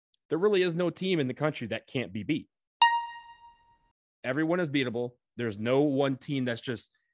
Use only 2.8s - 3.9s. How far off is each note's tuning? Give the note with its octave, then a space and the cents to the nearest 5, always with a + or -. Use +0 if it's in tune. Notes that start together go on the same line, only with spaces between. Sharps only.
A#5 +10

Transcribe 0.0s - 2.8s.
there really is no team in the country that can't be beat.